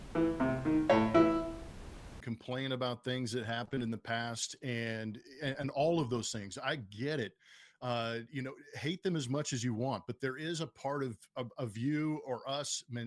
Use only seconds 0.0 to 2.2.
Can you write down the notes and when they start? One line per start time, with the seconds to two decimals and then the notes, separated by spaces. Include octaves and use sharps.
0.15 E3
0.40 C3
0.65 D#3
0.90 A2 C#5
1.14 E3 E4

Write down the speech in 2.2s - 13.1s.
complain about things that happened in the past and and, and all of those things. I get it. Uh, you know, hate them as much as you want, but there is a part of of, of you or us